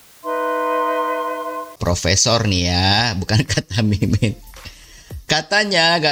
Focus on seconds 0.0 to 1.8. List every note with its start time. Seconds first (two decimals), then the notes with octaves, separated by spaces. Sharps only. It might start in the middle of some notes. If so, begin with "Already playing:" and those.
0.24 D#4 B4 E5 C6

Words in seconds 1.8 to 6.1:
Profesor nih ya, bukan kata Mimin. Katanya